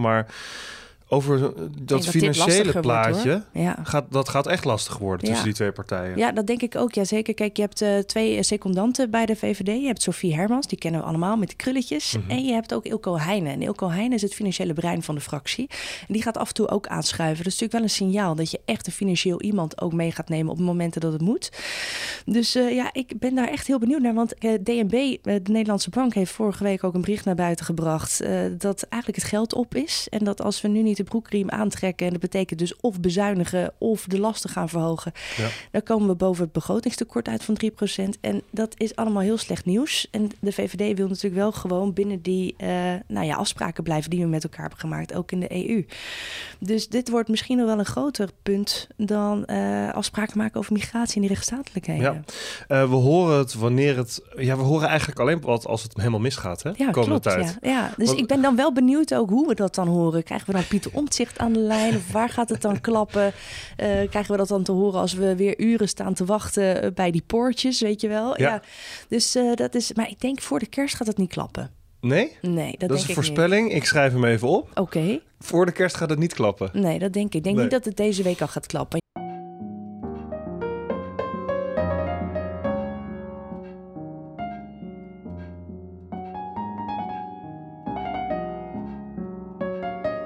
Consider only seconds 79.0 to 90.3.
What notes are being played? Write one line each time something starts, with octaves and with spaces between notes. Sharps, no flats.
F3 F#5
G#2
D#2
D#5
F3
A#4
F#2 C5
C5
F#3
C#5
F2 D#5
C#5
D#5
F5
F#3
D#5
C#2 C#5
F#3
F#3
D#3
C#2 F5
F#3
F2
F#3
F#3 F#5
G#5
G#2 A#5
A#5
G#5
F#3 F#5
G#5
D#3
C2 G#5
F#5
F5
F#5
F3 D#5
C#2
F#3
F#3 C#5
F5
D#5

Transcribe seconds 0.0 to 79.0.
Maar over dat financiële plaatje, ja. gaat, dat gaat echt lastig worden tussen die twee partijen. Ja, dat denk ik ook. Ja, zeker. Kijk, je hebt uh, twee secundanten bij de VVD. Je hebt Sophie Hermans, die kennen we allemaal met de krulletjes. Mhm. En je hebt ook Ilko Heijnen. En Ilko Heijnen is het financiële brein van de fractie. En die gaat af en toe ook aanschuiven. Dat is natuurlijk wel een signaal dat je echt een financieel iemand ook mee gaat nemen op momenten dat het moet. Dus uh, ja, ik ben daar echt heel benieuwd naar. Want uh, DNB, de Nederlandse Bank, heeft vorige week ook een bericht naar buiten gebracht dat eigenlijk het geld op is. En dat als we nu niet de broekriem aantrekken. En dat betekent dus of bezuinigen of de lasten gaan verhogen. Ja. Dan komen we boven het begrotingstekort uit van 3%. En dat is allemaal heel slecht nieuws. En de VVD wil natuurlijk wel gewoon binnen die uh, nou ja, afspraken blijven die we met elkaar hebben gemaakt, ook in de EU. Dus dit wordt misschien nog wel een groter punt dan uh, afspraken maken over migratie en die rechtsstatelijkheden. Ja. Uh, we horen het wanneer het. Ja, we horen eigenlijk alleen wat als het helemaal misgaat. Hè? Ja, klopt. Tijd. Ja, ja. dus ik ben dan wel benieuwd ook hoe we dat dan horen. Krijgen we dan Pieter omzicht aan de lijn? Of waar gaat het dan klappen? Uh, krijgen we dat dan te horen als we weer uren staan te wachten eh, bij die poortjes, weet je wel? Ja. Dus uh, dat is, maar ik denk voor de kerst gaat het niet klappen. Nee? Nee, dat, dat is een voorspelling. Ik schrijf hem even op. Oké. Voor de kerst gaat het niet klappen. Nee, dat denk ik. Ik denk niet dat het deze week al gaat klappen.